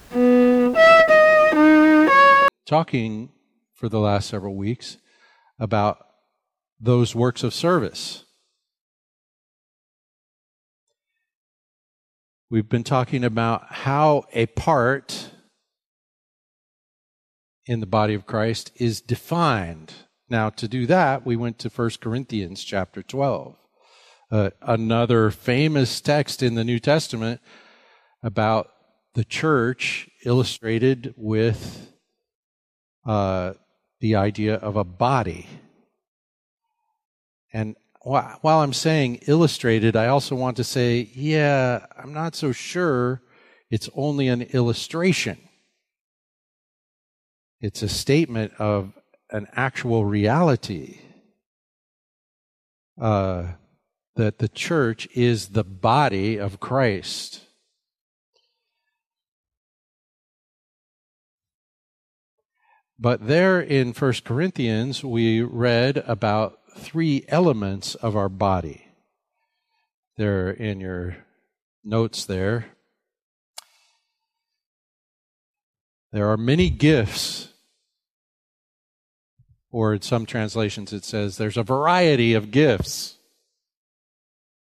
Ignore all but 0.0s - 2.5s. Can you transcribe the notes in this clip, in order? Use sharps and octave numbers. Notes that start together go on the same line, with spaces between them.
B3
E5
D#5
D#4
C#5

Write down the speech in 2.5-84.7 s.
talking for the last several weeks about those works of service. We've been talking about how a part in the body of Christ is defined. Now, to do that, we went to 1 Corinthians chapter 12, uh, another famous text in the New Testament about the church illustrated with uh, the idea of a body. And while I'm saying illustrated, I also want to say, yeah, I'm not so sure it's only an illustration. It's a statement of an actual reality. Uh, that the church is the body of Christ. But there in 1 Corinthians, we read about three elements of our body. They're in your notes there. There are many gifts, or in some translations it says there's a variety of gifts.